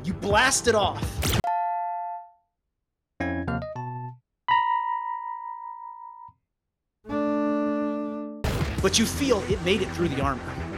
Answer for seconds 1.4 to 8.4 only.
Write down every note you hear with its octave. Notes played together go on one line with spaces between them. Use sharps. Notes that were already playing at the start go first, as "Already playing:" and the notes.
F5 A5
F2 C#4 E4 G#6
D#2 C3 F3 A#3 F5 F6
D#5
B2 A5
A#5 B5
A3 D4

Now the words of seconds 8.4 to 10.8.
but you feel it made it through the armor,